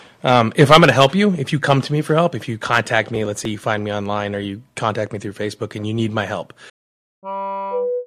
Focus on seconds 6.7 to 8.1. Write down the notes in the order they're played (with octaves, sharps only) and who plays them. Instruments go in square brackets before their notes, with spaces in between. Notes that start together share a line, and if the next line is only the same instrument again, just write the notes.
[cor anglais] G3
[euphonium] B4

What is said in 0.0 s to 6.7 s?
Um, if I'm going to help you, if you come to me for help, if you contact me, let's say you find me online or you contact me through Facebook and you need my help,